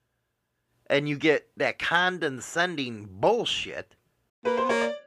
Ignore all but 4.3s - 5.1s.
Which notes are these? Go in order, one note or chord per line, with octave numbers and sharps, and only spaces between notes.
A#3 B4
C5
B3
A#3 C#5
D5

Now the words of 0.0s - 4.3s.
and you get that condescending bullshit,